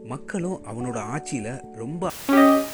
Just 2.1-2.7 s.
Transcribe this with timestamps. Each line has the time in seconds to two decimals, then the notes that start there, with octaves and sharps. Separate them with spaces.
2.29 C#4
2.33 G4
2.37 D#5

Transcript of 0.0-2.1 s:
மக்களும் அவனோட ஆட்சியில் ரொம்ப